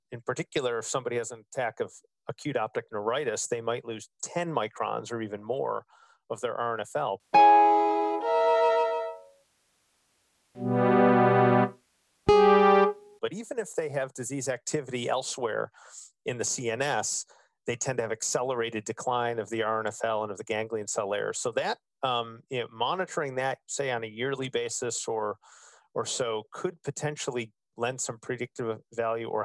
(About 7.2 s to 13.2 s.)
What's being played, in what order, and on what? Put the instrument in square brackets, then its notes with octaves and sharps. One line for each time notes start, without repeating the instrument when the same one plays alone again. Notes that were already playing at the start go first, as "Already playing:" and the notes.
[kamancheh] E4 G#4 [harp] C#5 G#5
[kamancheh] A#4 E5
[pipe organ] B2 G3 B3
[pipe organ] G3 G4 [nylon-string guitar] G#4